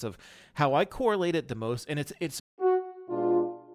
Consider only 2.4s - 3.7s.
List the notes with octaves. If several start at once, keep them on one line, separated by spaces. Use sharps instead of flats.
F#4
B2 G#3 D4 F4